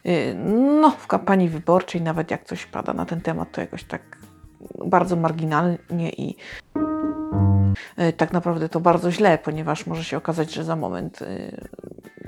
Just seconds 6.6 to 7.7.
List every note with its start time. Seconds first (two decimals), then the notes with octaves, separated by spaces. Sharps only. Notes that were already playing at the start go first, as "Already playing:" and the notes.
6.75 D#4
7.03 D#4
7.32 G2